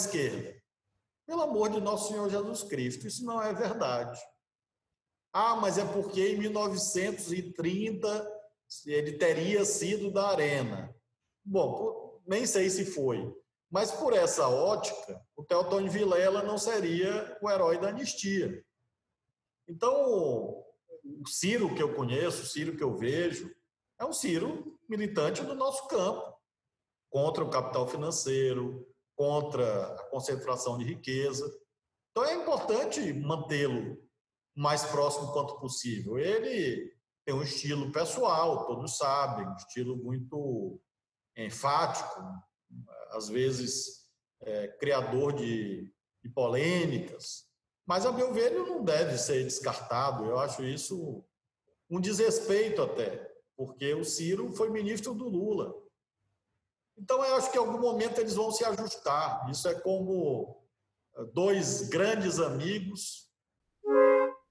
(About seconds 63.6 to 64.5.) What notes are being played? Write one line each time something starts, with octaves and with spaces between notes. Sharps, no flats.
C#4 G#4 B4 C5